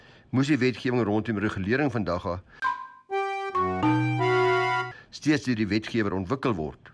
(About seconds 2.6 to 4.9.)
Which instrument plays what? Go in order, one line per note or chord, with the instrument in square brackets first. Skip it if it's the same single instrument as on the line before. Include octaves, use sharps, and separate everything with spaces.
[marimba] B5 C6 G6
[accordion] G4 G5
[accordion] F#2 F#4 [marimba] C#6
[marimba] B2 D#4 A5 [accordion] G5
[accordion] F#4 F5 B5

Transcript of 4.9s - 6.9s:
steeds deur die wetgewer ontwikkel word.